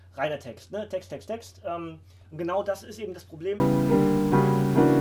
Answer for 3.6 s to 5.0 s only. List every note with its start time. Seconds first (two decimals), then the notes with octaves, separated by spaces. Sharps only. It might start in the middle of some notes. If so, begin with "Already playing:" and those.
Already playing: C#3 E3 G3 B3
3.89 D3 G3 A#3
4.32 C#3 G3 A#3 C#4 F#4
4.75 C#3 E3 A#3 D4 F#4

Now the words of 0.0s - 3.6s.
reiner Text, ne? Text, Text, Text. Ähm, und genau das ist eben das Problem.